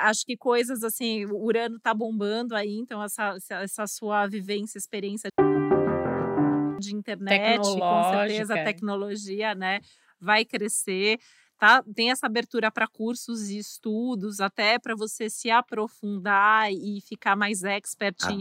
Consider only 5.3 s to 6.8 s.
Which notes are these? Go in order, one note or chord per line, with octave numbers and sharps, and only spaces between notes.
D3 G4
D3
F2 G4
F2
F1
F1
D3